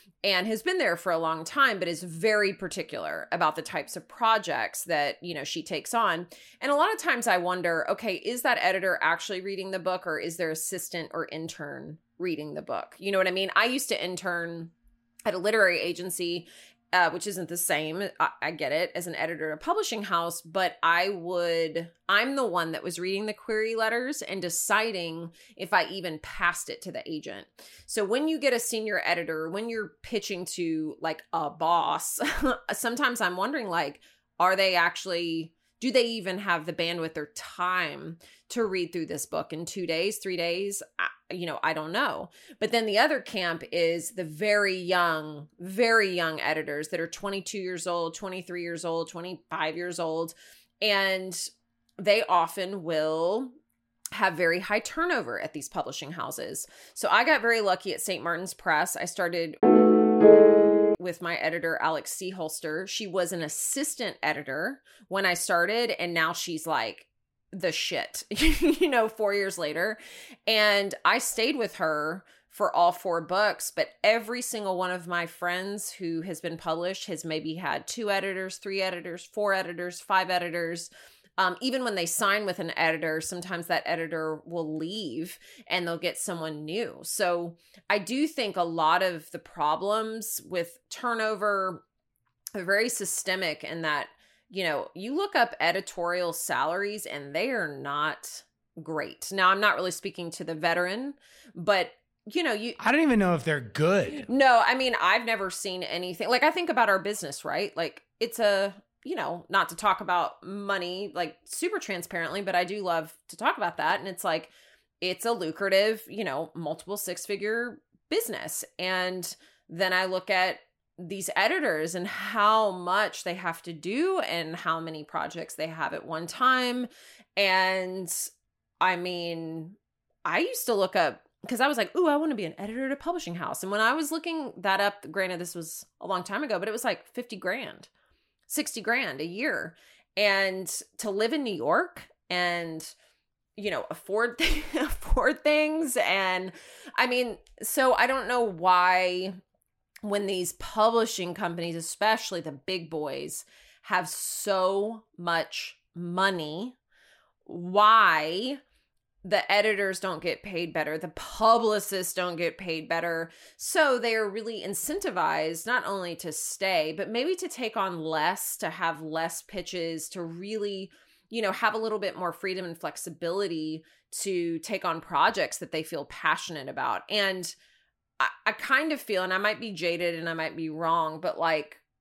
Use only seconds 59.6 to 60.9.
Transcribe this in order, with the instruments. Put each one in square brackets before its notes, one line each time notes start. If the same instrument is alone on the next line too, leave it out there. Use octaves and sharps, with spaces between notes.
[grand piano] A3 A4 [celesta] D#4 F#4 B4 F#5
[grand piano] G#3 G#4 [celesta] E4 A4 D#5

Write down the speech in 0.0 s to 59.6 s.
and has been there for a long time but is very particular about the types of projects that you know she takes on. And a lot of times i wonder okay is that editor actually reading the book or is their assistant or intern reading the book? You know what i mean? I used to intern at a literary agency uh, which isn't the same. I, I, get it as an editor at a publishing house, but I would, I'm the one that was reading the query letters and deciding if I even passed it to the agent. So when you get a senior editor, when you're pitching to like a boss, sometimes I'm wondering, like, are they actually do they even have the bandwidth or time to read through this book in two days, three days? I, you know, I don't know. But then the other camp is the very young, very young editors that are 22 years old, 23 years old, 25 years old. And they often will have very high turnover at these publishing houses. So I got very lucky at St. Martin's Press. I started